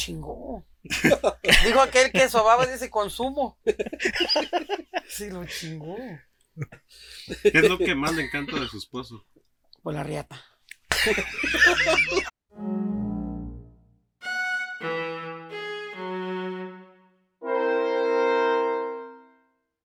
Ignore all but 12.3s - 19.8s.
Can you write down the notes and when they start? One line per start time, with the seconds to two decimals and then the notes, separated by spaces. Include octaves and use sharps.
12.53 F#3 G#3
12.95 A#1
14.22 F#5
14.81 E3
15.51 G#4
15.95 F#3
17.44 C4 E4 A#4 C5